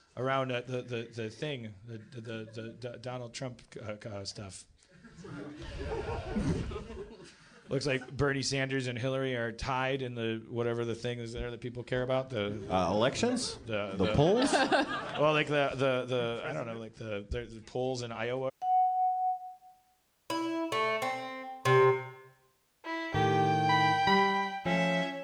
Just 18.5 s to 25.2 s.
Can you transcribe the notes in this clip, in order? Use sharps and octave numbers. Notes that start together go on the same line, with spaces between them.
F#5
E4
A3
C4
C3
E4
A2 D#3 G4 A4 G5
B5
G3 B5
F3 A3 C#4 E5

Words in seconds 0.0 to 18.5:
around uh, the, the the thing, the the, the, the Donald Trump uh, uh, stuff. Looks like Bernie Sanders and Hillary are tied in the whatever the thing is there that people care about. The Uh, elections? the, The polls? Well, like the the the I don't know, like the the, the polls in Iowa